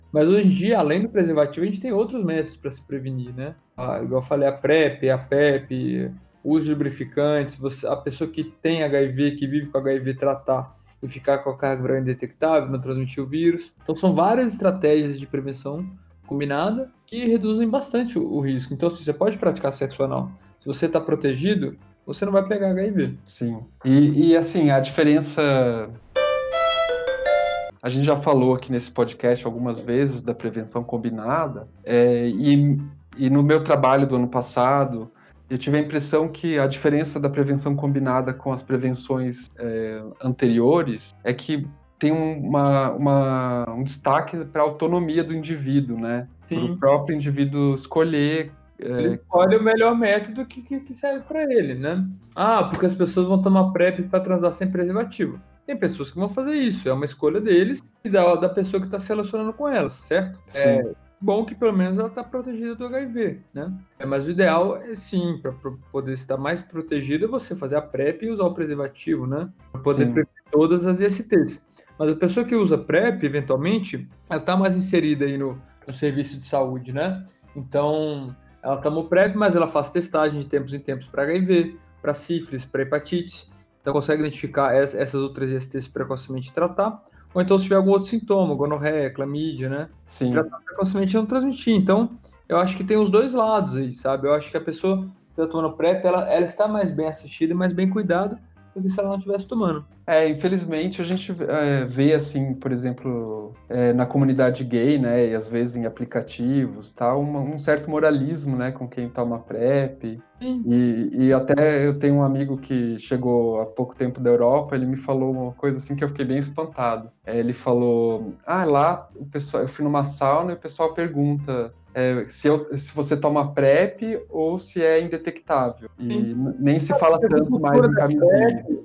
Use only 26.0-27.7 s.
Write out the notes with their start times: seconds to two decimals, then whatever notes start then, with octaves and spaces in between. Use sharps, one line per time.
26.16 C5 D5
26.53 E5
26.89 B4
27.07 C5
27.25 D5 F5